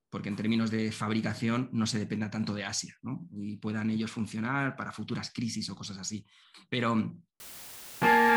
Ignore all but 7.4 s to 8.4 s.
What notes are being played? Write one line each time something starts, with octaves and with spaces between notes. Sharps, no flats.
A#3 G#5 A5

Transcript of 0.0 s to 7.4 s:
porque en términos de fabricación no se dependa tanto de Asia, ¿no? Y puedan ellos funcionar para futuras crisis o cosas así. Pero